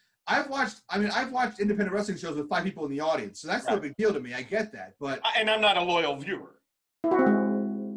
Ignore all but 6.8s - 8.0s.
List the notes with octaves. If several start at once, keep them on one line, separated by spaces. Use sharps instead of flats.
E4
F#4
C4
G#3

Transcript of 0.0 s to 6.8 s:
I've watched. I mean, I've watched independent wrestling shows with five people in the audience, so that's no big deal to me. I get that, but and I'm not a loyal viewer.